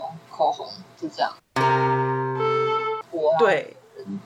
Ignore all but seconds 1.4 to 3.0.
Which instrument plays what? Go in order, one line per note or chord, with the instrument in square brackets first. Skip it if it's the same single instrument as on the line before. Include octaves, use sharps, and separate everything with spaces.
[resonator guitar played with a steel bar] C3 A#4
[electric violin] A4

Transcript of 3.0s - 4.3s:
我对